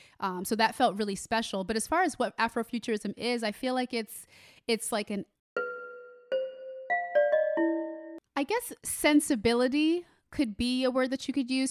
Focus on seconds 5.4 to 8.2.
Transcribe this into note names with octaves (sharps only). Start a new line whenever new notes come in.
B4
C5
F5
D5
D#5
E4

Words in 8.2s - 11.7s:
i guess sensibility could be a word that you could use.